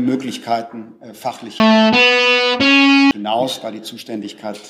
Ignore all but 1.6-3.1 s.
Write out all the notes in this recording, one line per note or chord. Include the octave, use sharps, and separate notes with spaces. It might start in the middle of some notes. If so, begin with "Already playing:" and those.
Already playing: A3
B3
C#4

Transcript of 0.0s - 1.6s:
Möglichkeiten äh, fachlich